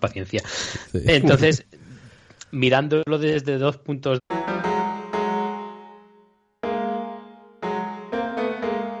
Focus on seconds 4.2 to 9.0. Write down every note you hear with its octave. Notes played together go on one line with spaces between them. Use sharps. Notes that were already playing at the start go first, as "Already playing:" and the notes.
E3 F#3
F3 G3
F#3 G#3
F#3 G#3
G#3 A#3
F#3 G#3
A#3 C4
A3 B3
G#3 A#3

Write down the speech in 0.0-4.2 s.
paciencia. Entonces, mirándolo desde dos puntos